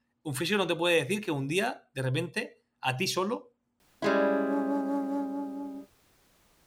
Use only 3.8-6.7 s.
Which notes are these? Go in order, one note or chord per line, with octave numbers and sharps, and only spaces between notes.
G3 G#3 C#4 E4